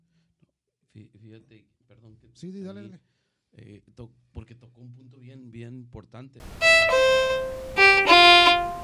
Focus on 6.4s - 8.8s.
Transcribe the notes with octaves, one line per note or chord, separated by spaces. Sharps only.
E5
C5
G4
F4